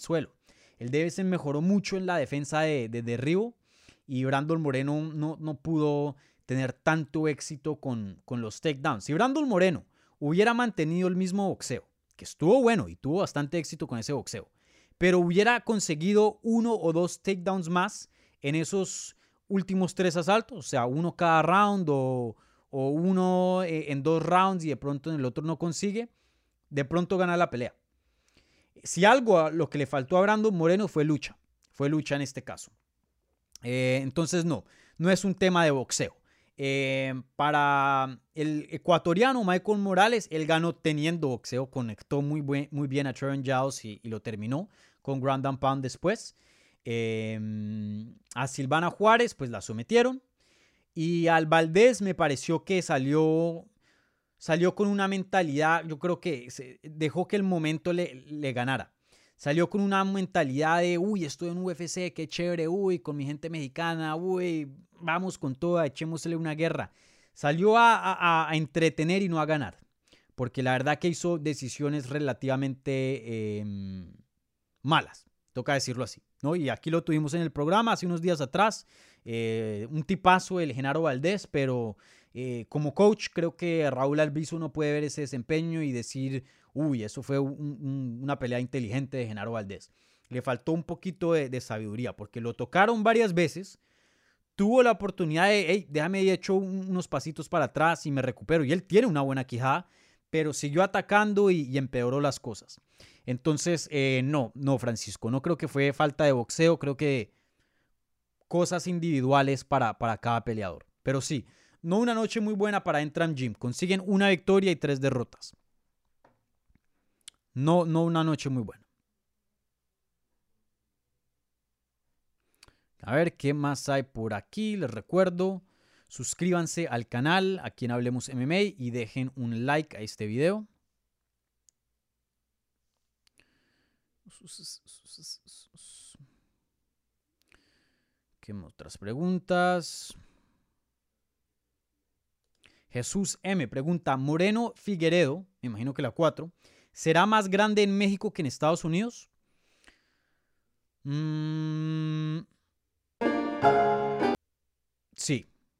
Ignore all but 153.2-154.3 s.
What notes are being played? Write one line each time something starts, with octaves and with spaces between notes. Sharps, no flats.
A#3 D4
C#2 G#4 F5
B3 D4 G4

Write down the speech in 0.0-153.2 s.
suelo. El Devesen mejoró mucho en la defensa de, derribo y Brandon Moreno no, no pudo tener tanto éxito con, con los takedowns. Si Brandon Moreno hubiera mantenido el mismo boxeo, que estuvo bueno y tuvo bastante éxito con ese boxeo, pero hubiera conseguido uno o dos takedowns más en esos últimos tres asaltos, o sea, uno cada round o, o uno eh, en dos rounds y de pronto en el otro no consigue, de pronto gana la pelea. Si algo lo que le faltó a Brandon Moreno fue lucha, fue lucha en este caso. Eh, entonces no, no es un tema de boxeo. Eh, para el ecuatoriano Michael Morales, él ganó teniendo boxeo, conectó muy, muy bien a Trevor Giles y, lo terminó con Grand Pound después. a Silvana Juárez, pues la sometieron. Y al Valdés me pareció que salió, salió con una mentalidad, yo creo que dejó que el momento le, le ganara. Salió con una mentalidad de, uy, estoy en UFC, qué chévere, uy, con mi gente mexicana, uy, vamos con toda, echémosle una guerra. Salió a, entretener y no a ganar, porque la verdad que hizo decisiones relativamente em, malas, toca decirlo así. ¿No? Y aquí lo tuvimos en el programa hace unos días atrás. Eh, un tipazo el Genaro Valdés, pero eh, como coach creo que Raúl Albizu no puede ver ese desempeño y decir, uy, eso fue una pelea inteligente de Genaro Valdés. Le faltó un poquito de, sabiduría porque lo tocaron varias veces. Tuvo la oportunidad de, hey, déjame ir hecho unos pasitos para atrás y me recupero. Y él tiene una buena quijada, pero siguió atacando y, empeoró las cosas. Entonces, eh, no, no, Francisco, no creo que fue falta de boxeo, creo que cosas individuales para, para cada peleador. Pero sí, no una noche muy buena para Entram Gym. Consiguen una victoria y tres derrotas. No, no una noche muy buena. A ver qué más hay por aquí. Les recuerdo, suscríbanse al canal aquí en Hablemos MMA y dejen un like a este video. ¿Qué otras preguntas? Jesús M pregunta, Moreno Figueredo, me imagino que la 4, ¿será más grande en México que en Estados Unidos? Mm,